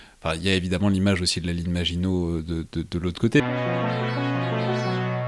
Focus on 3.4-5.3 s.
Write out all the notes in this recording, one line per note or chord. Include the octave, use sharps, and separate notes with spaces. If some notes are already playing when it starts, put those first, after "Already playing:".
Already playing: B2
C#4
F3
A3
F#4
C#4
F3
A3
F#4
F#3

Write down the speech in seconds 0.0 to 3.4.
Il y a évidemment l'image aussi de la ligne Maginot de, de, l'autre côté.